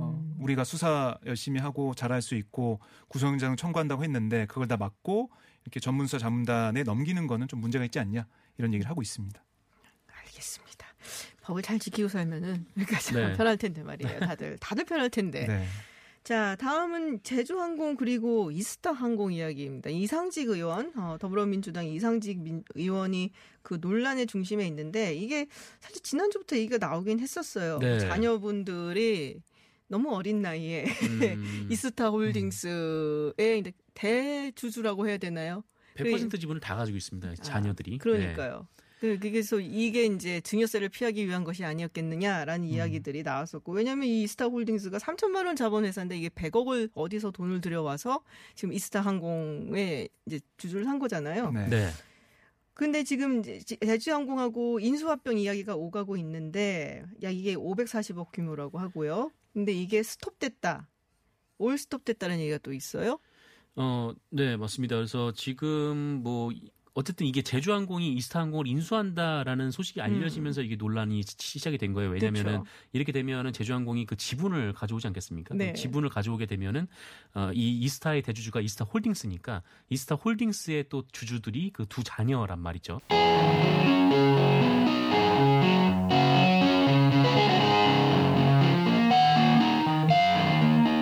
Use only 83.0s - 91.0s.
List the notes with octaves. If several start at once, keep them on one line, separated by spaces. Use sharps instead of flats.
F2 G#4
D#3
F#3
C#4
C#3 G#4
F#3
B3
D#4
F#2 G#4
C#3
F#3
F#2
C#3 F#4
F#3
C#4
C#3
C#3
B4
G#3 G#4
F#4
D#4 G#4
C#3
F#2
C#3
F3
A#3
D#3 F#5
A#3
D#4
D#3
F#2 F5
D#3
A#3
D#4